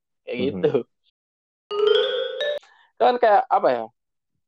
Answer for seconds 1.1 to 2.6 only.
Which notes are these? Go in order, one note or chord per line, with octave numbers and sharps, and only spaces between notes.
G#4
A4
A#4
B4
C5
D5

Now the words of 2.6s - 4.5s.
kan kayak apa ya